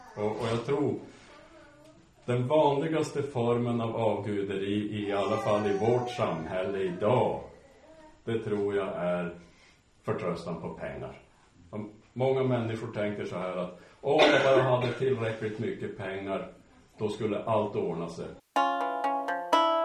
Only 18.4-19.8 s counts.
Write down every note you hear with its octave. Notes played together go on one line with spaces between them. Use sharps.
C#4 F4
E3
C#4
F3
D4 E4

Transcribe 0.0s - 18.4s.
Och, och jag tror den vanligaste formen av avguderi, i alla fall i vårt samhälle idag, det tror jag är förtröstan på pengar. Många människor tänker så här att om jag bara hade tillräckligt mycket pengar, då skulle allt ordna sig.